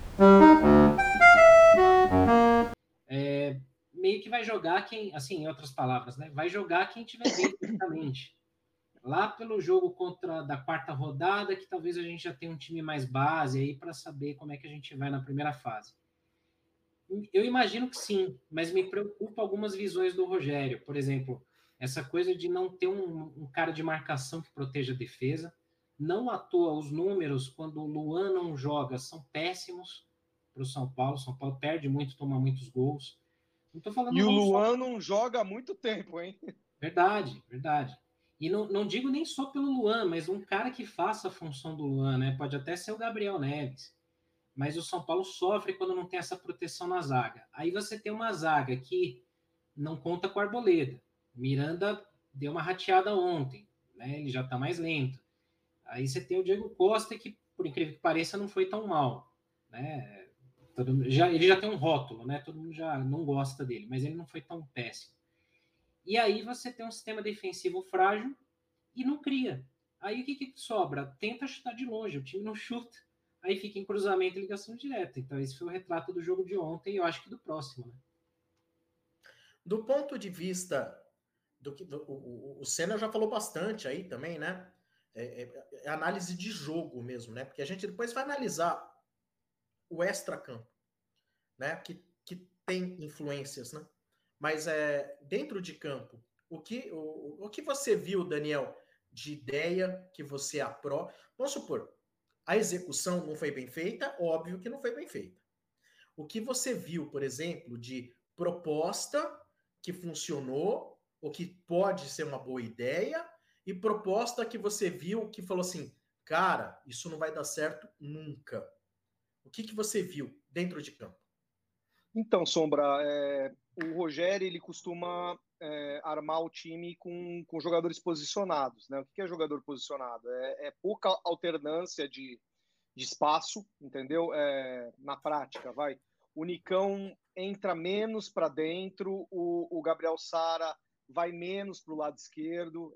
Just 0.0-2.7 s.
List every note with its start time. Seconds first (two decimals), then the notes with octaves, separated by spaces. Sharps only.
0.19 G3
0.40 D#4
0.60 D2
0.98 G5
1.21 F5
1.36 E5
1.77 F#4
2.09 F#2
2.27 A#3